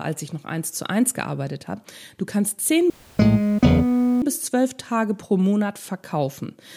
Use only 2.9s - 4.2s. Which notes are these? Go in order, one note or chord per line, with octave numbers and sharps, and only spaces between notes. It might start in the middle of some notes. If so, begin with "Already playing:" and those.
A#1 A2 G#3
F#1 E2 C#3 B3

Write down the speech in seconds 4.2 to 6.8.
bis zwölf Tage pro Monat verkaufen